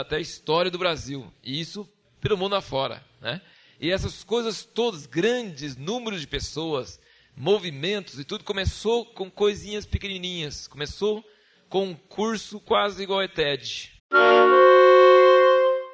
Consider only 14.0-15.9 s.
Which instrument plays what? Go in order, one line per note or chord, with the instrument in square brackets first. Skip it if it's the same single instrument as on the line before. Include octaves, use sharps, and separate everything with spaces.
[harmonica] A#3 D4 F6 [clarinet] F#4
[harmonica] C5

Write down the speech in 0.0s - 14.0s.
até a história do Brasil. E isso pelo mundo afora. Né? E essas coisas todas, grandes números de pessoas, movimentos e tudo, começou com coisinhas pequenininhas. Começou com um curso quase igual a ETED,